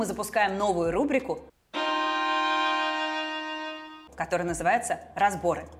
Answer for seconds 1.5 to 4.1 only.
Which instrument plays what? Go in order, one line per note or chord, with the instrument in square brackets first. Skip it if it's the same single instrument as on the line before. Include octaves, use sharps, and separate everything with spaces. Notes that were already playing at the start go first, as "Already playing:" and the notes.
[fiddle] D#4 [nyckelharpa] F4 G5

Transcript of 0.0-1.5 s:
запускаем новую рубрику,